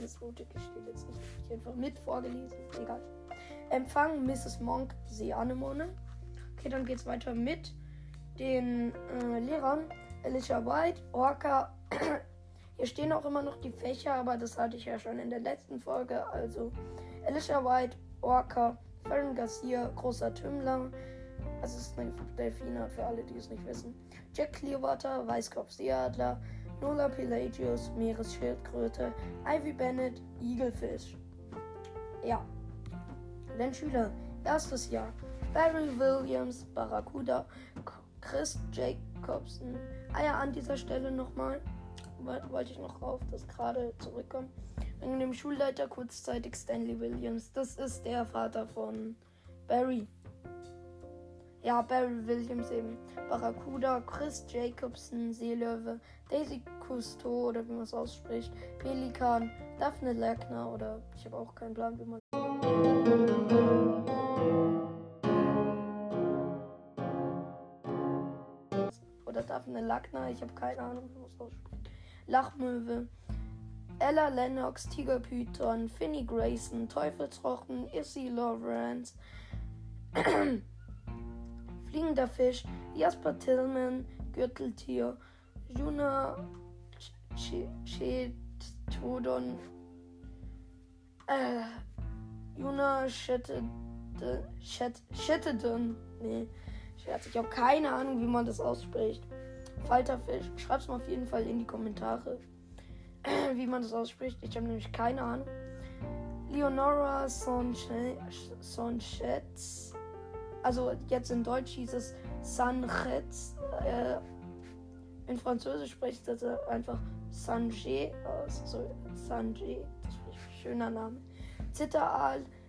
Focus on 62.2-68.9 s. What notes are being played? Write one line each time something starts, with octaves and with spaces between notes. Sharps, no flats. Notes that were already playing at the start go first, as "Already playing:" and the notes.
C#4
G#2 E3 C4
C4
A#3
G#3
G#2 E3 A#3
C4
G#2 E3
F2 C#3 F3 G#3
F2 C#3 F3
F2 C#3 F3
F2 C#3 F3
G3